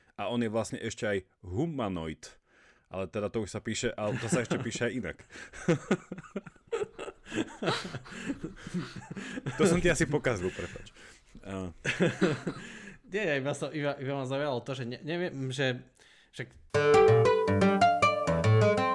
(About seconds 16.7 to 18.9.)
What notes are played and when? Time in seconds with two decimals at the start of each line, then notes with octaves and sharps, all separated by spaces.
16.74 D3
16.94 G4
17.08 A#2
17.25 B4
17.48 G2
17.61 G3
17.81 F5
18.02 D5
18.27 E2
18.44 A2
18.61 G#3
18.77 C4